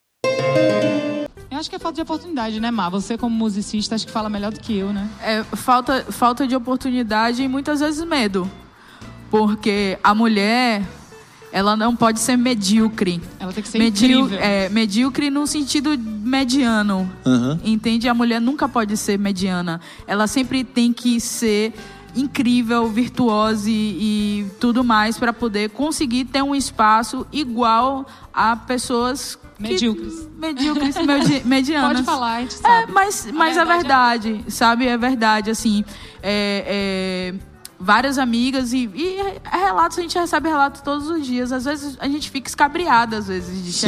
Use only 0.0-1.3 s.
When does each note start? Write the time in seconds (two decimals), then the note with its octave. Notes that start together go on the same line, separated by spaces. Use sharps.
0.24 C5
0.39 C#3
0.55 D#4
0.69 G#3
0.82 D4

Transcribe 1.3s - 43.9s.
Eu acho que é falta de oportunidade, né, Mar? Você, como musicista, acho que fala melhor do que eu, né? É, falta, falta de oportunidade e muitas vezes medo. Porque a mulher, ela não pode ser medíocre. Ela tem que ser é, medíocre no sentido mediano. Aham. Entende? A mulher nunca pode ser mediana. Ela sempre tem que ser incrível, virtuosa e, e tudo mais para poder conseguir ter um espaço igual a pessoas que- Medíocres. medíocres, medi- medianas. Pode falar, a gente É, sabe. mas, A mas é verdade verdade, sabe? É verdade, assim. é- é, várias amigas e, e relatos, a gente recebe relatos todos os dias. Às vezes a gente fica escabriada, às vezes, de Sim.